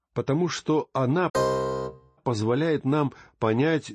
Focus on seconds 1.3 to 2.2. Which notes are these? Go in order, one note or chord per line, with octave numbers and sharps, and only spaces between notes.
C2 C5 D#5